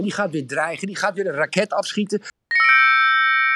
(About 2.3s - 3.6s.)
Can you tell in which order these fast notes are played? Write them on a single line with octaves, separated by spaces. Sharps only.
A#6 C#7 E6 D7 G6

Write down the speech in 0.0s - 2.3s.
Die gaat weer dreigen, die gaat weer een raket afschieten.